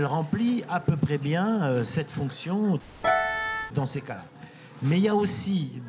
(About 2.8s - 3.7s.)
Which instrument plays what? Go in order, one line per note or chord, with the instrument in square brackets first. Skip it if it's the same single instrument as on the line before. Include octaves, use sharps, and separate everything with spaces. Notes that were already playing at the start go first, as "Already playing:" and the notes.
[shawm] A4 [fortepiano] E5 F#5